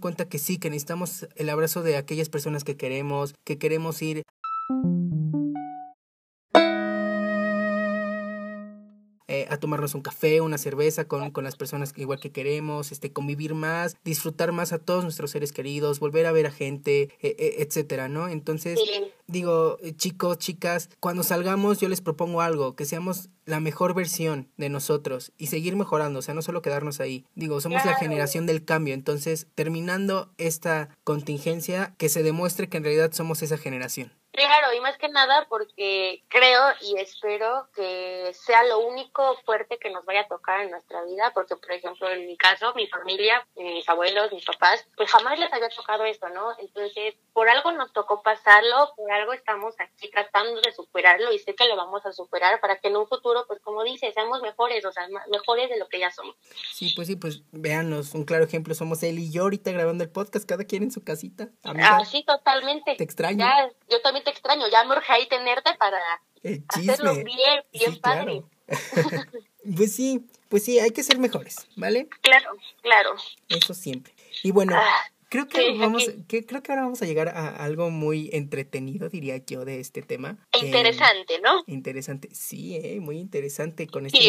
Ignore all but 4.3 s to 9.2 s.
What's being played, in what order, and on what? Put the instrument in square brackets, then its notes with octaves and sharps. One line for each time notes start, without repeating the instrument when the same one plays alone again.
[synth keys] E6
C4
F3
D#3
D4
F#5
[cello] G#3 D#5 [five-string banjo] E4 F#5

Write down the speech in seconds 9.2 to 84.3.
eh, a tomarnos un café, una cerveza con, con las personas que igual que queremos, este, convivir más, disfrutar más a todos nuestros seres queridos, volver a ver a gente, eh, eh, etcétera, ¿no? Entonces, Sí. digo, eh, chicos, chicas, cuando salgamos yo les propongo algo, que seamos la mejor versión de nosotros y seguir mejorando, o sea, no solo quedarnos ahí. Digo, somos la generación del cambio, entonces, terminando esta contingencia, que se demuestre que en realidad somos esa generación. Claro, y más que nada porque creo y espero que sea lo único fuerte que nos vaya a tocar en nuestra vida, porque por ejemplo en mi caso, mi familia, mis abuelos, mis papás, pues jamás les había tocado esto, ¿no? Entonces, por algo nos tocó pasarlo, por algo estamos aquí tratando de superarlo y sé que lo vamos a superar para que en un futuro, pues como dice, seamos mejores, o sea, mejores de lo que ya somos. Sí, pues sí, pues véanos, un claro ejemplo somos él y yo ahorita grabando el podcast, cada quien en su casita. Amiga, Así totalmente. te extraño. Ya, yo también te extraño, ya me urge ahí tenerte para hacerlo bien, bien Sí, padre. claro. pues sí, pues sí, hay que ser mejores, ¿vale? Claro, claro. Eso siempre. Y bueno, Ah, creo que sí, vamos, aquí. que, creo que ahora vamos a llegar a algo muy entretenido, diría yo, de este tema. Eh, Interesante, ¿no? interesante, sí, eh, muy interesante con esta Sí.